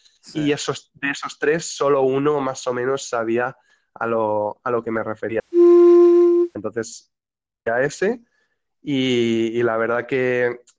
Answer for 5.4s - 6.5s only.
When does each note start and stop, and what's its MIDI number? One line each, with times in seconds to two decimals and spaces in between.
5.54 6.42 65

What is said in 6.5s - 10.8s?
Entonces, a ese, y, y la verdad que